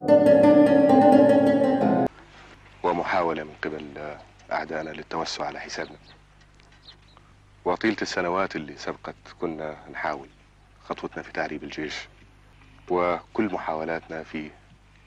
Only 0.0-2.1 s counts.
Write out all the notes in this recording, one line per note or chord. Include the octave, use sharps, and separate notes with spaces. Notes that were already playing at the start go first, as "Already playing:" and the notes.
Already playing: F2 D3 F#3 B3
D4
C#4
D4
C#4
C4
D4
C#4
C#4
C#4
C4
C3 F3 G#3 B3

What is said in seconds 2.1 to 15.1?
ومحاولة من قبل أعدائنا للتوسع على حسابنا. وطيلة السنوات اللي سبقت كنا نحاول خطوتنا في تعريب الجيش وكل محاولاتنا في